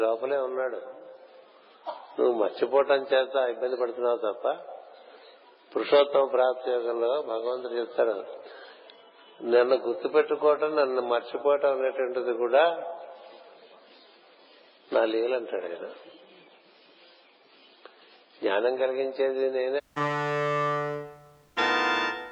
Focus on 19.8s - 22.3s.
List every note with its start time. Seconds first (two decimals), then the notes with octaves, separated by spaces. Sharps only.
19.97 D3
21.57 A2 B3 D#4 F4 A#4 A5